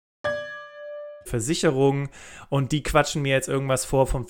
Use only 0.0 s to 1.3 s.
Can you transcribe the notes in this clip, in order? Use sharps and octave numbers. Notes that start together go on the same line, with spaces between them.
D5 G#6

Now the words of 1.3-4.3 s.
Versicherung und die quatschen mir jetzt irgendwas vor von